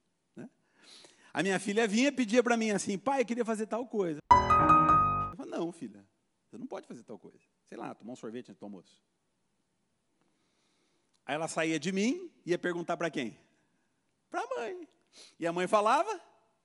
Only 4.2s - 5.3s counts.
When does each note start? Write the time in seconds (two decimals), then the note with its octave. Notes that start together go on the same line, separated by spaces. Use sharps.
4.31 E1 B5
4.50 D#6
4.59 E2 D#3
4.69 D#6
4.89 G1 D#6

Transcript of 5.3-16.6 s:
Eu falei, não, filha, você não pode fazer tal coisa. Sei lá, tomar um sorvete antes do almoço. Aí ela saía de mim e ia perguntar para quem? Para a mãe. E a mãe falava?